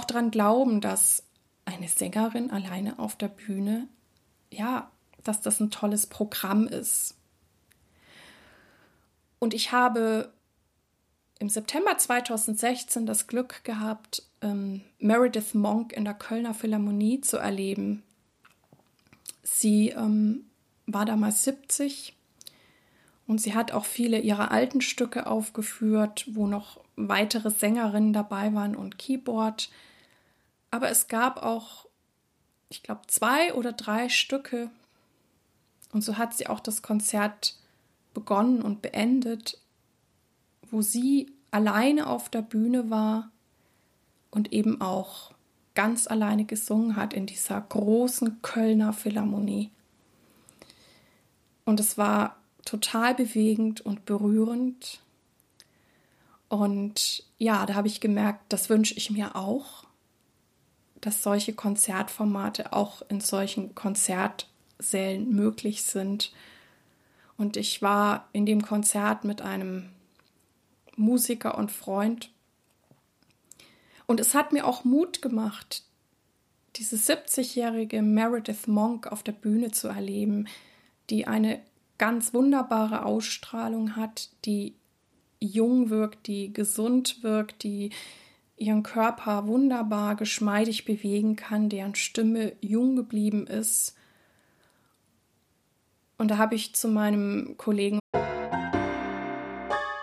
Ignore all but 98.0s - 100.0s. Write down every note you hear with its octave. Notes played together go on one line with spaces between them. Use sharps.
D2 B4 E5 F5 A#5
F2 F5 A#5 G6
C2 D4 F4
D5 G#5 C#6 D#6 G#6 A6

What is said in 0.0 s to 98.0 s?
daran glauben, dass eine Sängerin alleine auf der Bühne, ja, dass das ein tolles Programm ist. Und ich habe im September 2016 das Glück gehabt, ähm, Meredith Monk in der Kölner Philharmonie zu erleben. Sie ähm, war damals 70 und sie hat auch viele ihrer alten Stücke aufgeführt, wo noch weitere Sängerinnen dabei waren und Keyboard. Aber es gab auch, ich glaube, zwei oder drei Stücke. Und so hat sie auch das Konzert begonnen und beendet, wo sie alleine auf der Bühne war und eben auch ganz alleine gesungen hat in dieser großen Kölner Philharmonie. Und es war total bewegend und berührend. Und ja, da habe ich gemerkt, das wünsche ich mir auch, dass solche Konzertformate auch in solchen Konzertsälen möglich sind. Und ich war in dem Konzert mit einem Musiker und Freund. Und es hat mir auch Mut gemacht, diese 70-jährige Meredith Monk auf der Bühne zu erleben, die eine ganz wunderbare Ausstrahlung hat, die jung wirkt, die gesund wirkt, die ihren Körper wunderbar geschmeidig bewegen kann, deren Stimme jung geblieben ist. Und da habe ich zu meinem Kollegen